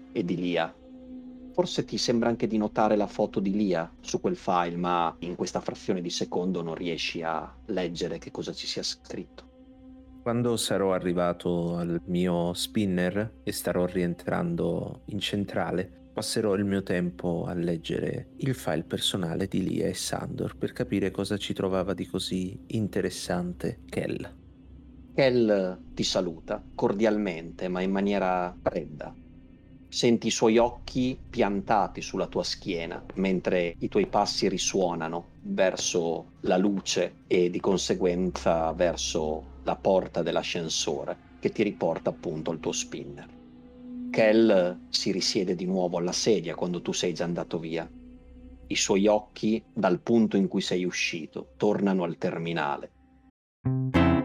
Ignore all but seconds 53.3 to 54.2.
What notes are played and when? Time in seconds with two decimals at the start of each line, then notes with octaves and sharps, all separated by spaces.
53.66 C3
53.94 F2 C#3 C4 E4